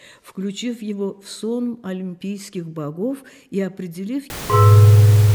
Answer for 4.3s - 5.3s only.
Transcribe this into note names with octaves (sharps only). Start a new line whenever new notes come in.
G#2 B2 E6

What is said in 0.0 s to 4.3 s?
включив его в сон олимпийских богов и определив